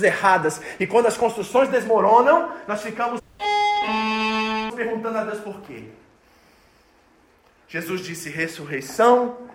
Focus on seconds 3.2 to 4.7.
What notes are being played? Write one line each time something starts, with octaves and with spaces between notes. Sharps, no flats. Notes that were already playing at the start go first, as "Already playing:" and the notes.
G#4
A3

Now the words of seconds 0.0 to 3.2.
erradas. E quando as construções desmoronam, nós ficamos